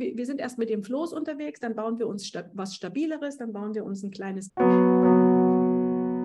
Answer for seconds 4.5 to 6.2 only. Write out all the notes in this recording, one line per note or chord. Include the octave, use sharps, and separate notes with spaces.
F#3 B3 F#4
F#3 B3 F#4